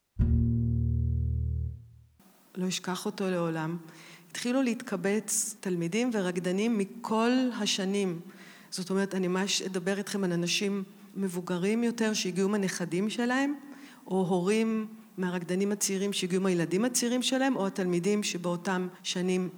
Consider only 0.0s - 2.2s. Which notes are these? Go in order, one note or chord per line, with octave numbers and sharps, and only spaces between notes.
D#2 A#2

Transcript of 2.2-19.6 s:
לא אשכח אותו לעולם. התחילו להתקבץ תלמידים ורקדנים מכל השנים. זאת אומרת, אני ממש אדבר איתכם על אנשים מבוגרים יותר שהגיעו מהנכדים שלהם, או הורים מהרקדנים הצעירים שהגיעו מהילדים הצעירים שלהם, או התלמידים שבאותם שנים